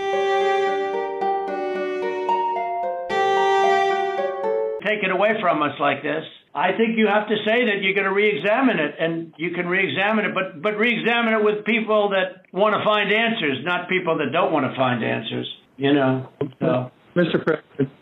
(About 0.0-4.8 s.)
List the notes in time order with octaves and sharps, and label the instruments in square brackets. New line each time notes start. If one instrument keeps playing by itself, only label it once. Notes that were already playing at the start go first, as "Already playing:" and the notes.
Already playing: [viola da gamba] G4
[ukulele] C#5
G#4
D4
A#4
G4
[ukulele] D4 [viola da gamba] F#4
[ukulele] D4
A#4
A#5
F5
C5
[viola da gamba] G4 [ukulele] A4
[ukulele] A#5
F5
F#4
C#5
A4